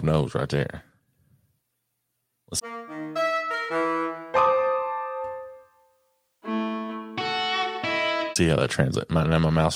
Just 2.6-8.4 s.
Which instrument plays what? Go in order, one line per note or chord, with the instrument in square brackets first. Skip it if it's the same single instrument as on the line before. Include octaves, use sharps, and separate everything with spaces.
[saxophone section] A#3
D#3
E5
A#4
E3
[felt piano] C5 A5 D6 D#6
[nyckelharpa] A3 E4
[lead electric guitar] F#4 [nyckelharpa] A4
[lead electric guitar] E4 [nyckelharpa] D#5